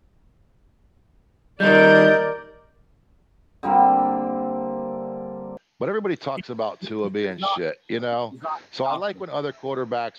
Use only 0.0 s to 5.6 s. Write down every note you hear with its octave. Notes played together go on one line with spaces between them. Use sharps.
D#3 G3 A#4 D5 D#5 G6
D3 G3 A#3 C4